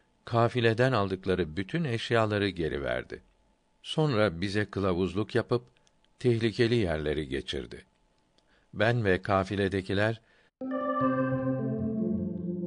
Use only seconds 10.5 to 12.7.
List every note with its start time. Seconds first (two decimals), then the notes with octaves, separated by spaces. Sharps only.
10.61 C4
10.71 D5
10.81 C4
11.00 C3 C5
11.20 C4
11.39 C3
11.59 A3
11.79 G2
11.98 F3
12.18 G2
12.38 F3